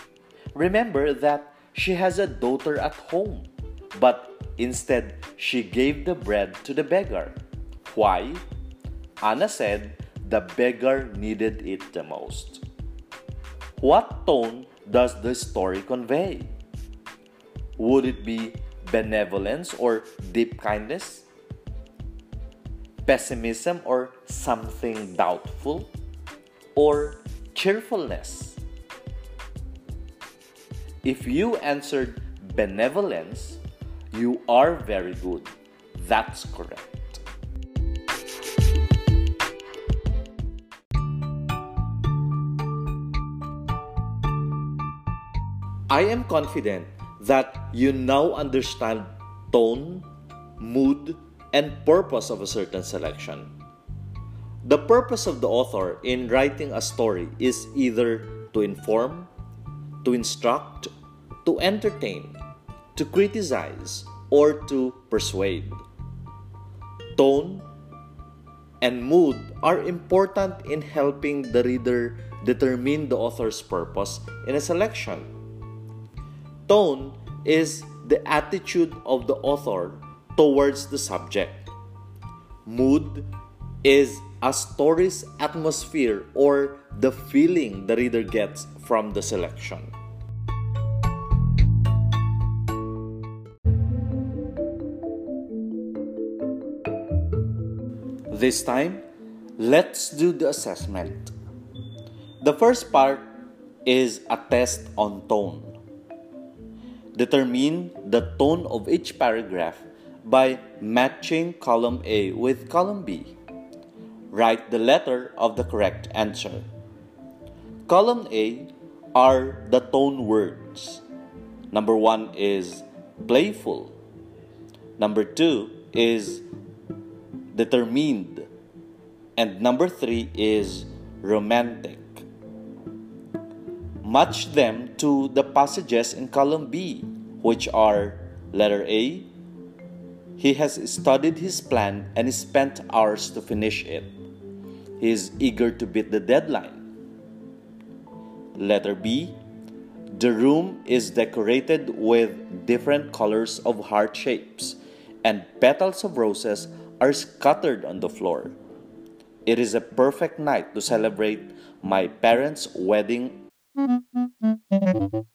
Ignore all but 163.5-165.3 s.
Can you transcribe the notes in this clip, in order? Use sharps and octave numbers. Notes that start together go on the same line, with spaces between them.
C#4
B3
B3
A3
G3
G3
F#3
A2
G2
A2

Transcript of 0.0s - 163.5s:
Remember that she has a daughter at home, but instead she gave the bread to the beggar. Why? Anna said the beggar needed it the most. What tone does the story convey? Would it be benevolence or deep kindness? Pessimism or something doubtful? Or cheerfulness. If you answered benevolence, you are very good. That's correct. I am confident that you now understand tone, mood, and purpose of a certain selection. The purpose of the author in writing a story is either to inform, to instruct, to entertain, to criticize, or to persuade. Tone and mood are important in helping the reader determine the author's purpose in a selection. Tone is the attitude of the author towards the subject. Mood is a story's atmosphere or the feeling the reader gets from the selection. This time, let's do the assessment. The first part is a test on tone. Determine the tone of each paragraph by matching column A with column B write the letter of the correct answer. Column A are the tone words. Number one is playful. Number two is determined. And number three is romantic. Match them to the passages in column B, which are letter A, he has studied his plan and spent hours to finish it. He is eager to beat the deadline. Letter B The room is decorated with different colors of heart shapes, and petals of roses are scattered on the floor. It is a perfect night to celebrate my parents' wedding